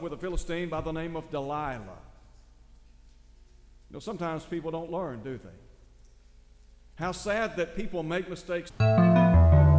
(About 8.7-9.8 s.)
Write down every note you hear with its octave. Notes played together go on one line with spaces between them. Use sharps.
A2 E5
F3
B3
E2
D3